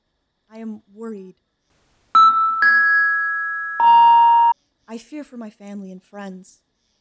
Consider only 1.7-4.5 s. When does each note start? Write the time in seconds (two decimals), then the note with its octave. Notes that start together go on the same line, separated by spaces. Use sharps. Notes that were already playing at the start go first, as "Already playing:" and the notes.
2.15 E6
2.62 G#6
3.80 A#5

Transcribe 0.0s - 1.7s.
I am worried.